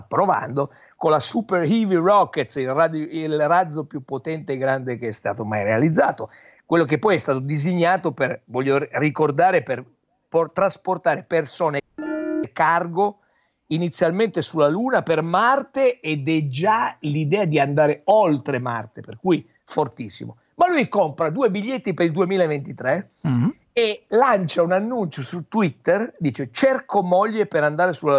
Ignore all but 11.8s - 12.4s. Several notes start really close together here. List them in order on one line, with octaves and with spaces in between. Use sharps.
D#4 D#5 F4